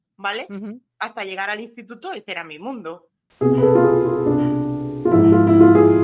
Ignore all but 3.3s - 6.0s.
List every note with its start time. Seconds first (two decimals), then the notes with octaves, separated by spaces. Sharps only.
3.41 C2 B2 G#4
3.58 B4
3.62 A4
3.75 F4
3.84 G#4
4.05 F4
4.26 C2 B2 D4
5.05 F4
5.11 G#2 F3 E4
5.32 F4
5.47 E4
5.60 F4
5.75 G#4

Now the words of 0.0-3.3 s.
¿vale? Hasta llegar al instituto, ese era mi mundo.